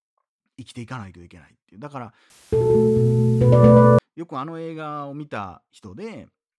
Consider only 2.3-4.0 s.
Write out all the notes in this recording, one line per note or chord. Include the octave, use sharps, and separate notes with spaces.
B2 A4
F#4
A3 A4
B2
A3
B2 B4
D5
A3 B4
D5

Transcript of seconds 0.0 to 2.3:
生きていかないといけないっていう。だから